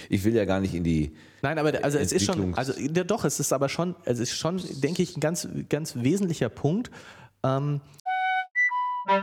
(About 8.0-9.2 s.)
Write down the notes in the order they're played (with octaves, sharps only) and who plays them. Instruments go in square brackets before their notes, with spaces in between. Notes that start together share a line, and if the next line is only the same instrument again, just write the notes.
[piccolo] F#5
B6
B5
[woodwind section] G3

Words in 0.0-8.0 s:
Ich will ja gar nicht in die. Nein, aber also es ist schon, also ja, doch, es ist aber schon, es ist schon, denke ich, ein ganz, ganz wesentlicher Punkt, ähm,